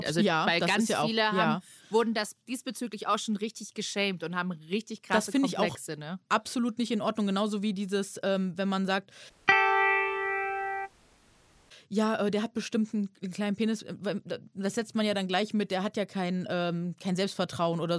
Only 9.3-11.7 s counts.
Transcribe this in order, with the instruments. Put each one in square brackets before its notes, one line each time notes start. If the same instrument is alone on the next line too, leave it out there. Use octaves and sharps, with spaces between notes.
[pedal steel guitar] G4 A4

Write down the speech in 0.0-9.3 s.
Ab- also ja, bei das ganz ja auch- viele haben, ja. wurden das diesbezüglich auch schon richtig geschämt und haben richtig krasse finde ich auch Komplexe. ne? absolut nicht in Ordnung. Genauso wie dieses, ähm, wenn man sagt,